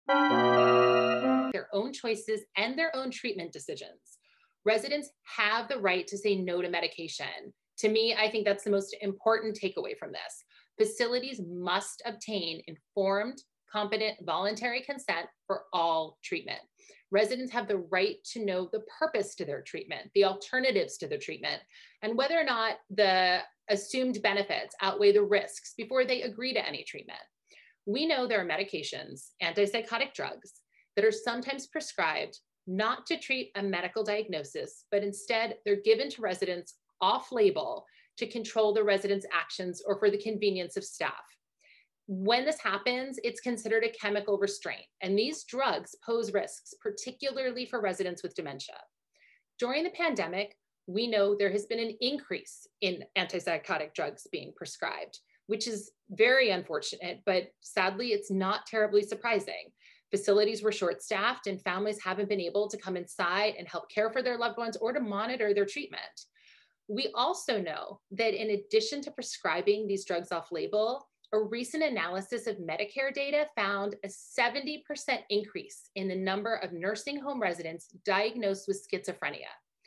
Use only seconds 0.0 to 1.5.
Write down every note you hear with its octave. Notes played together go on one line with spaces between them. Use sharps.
C#4 D4 G5 B5
B2 A#3
D#5 E5 F6
C4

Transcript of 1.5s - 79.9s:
their own choices and their own treatment decisions. Residents have the right to say no to medication. To me, I think that's the most important takeaway from this. Facilities must obtain informed, competent voluntary consent for all treatment. Residents have the right to know the purpose to their treatment, the alternatives to the treatment, and whether or not the assumed benefits outweigh the risks before they agree to any treatment. We know there are medications, antipsychotic drugs, that are sometimes prescribed not to treat a medical diagnosis, but instead they're given to residents off label to control the residents' actions or for the convenience of staff. When this happens, it's considered a chemical restraint, and these drugs pose risks, particularly for residents with dementia. During the pandemic, we know there has been an increase in antipsychotic drugs being prescribed, which is very unfortunate, but sadly, it's not terribly surprising. Facilities were short staffed, and families haven't been able to come inside and help care for their loved ones or to monitor their treatment. We also know that in addition to prescribing these drugs off label, a recent analysis of Medicare data found a 70% increase in the number of nursing home residents diagnosed with schizophrenia.